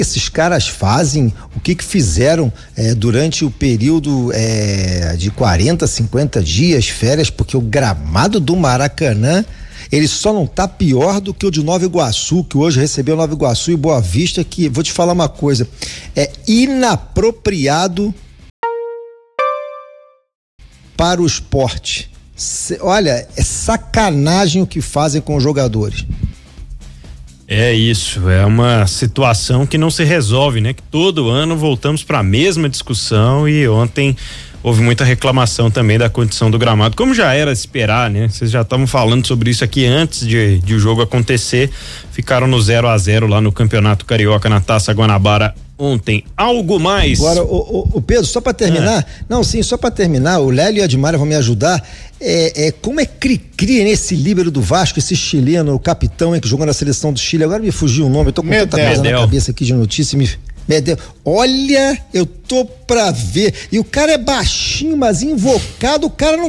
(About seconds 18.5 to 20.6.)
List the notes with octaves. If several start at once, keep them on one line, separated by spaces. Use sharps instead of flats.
A#4
C5 D5 D6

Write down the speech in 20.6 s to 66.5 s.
para o esporte. Cê, olha, é sacanagem o que fazem com os jogadores. É isso, é uma situação que não se resolve, né? Que todo ano voltamos para a mesma discussão e ontem houve muita reclamação também da condição do gramado, como já era esperar, né? Vocês já estavam falando sobre isso aqui antes de, de o jogo acontecer. Ficaram no 0 a 0 lá no Campeonato Carioca na Taça Guanabara ontem. Algo mais? Agora, o, o, Pedro, só para terminar, é. não, sim, só para terminar, o Lélio e a Admara vão me ajudar. É, é, como é cri-cri nesse líbero do Vasco, esse chileno, o capitão, é, que jogou na seleção do Chile. Agora me fugiu o nome, eu tô com Medel. tanta coisa na cabeça aqui de notícia, me Medel. Olha, eu tô pra ver. E o cara é baixinho, mas invocado, o cara não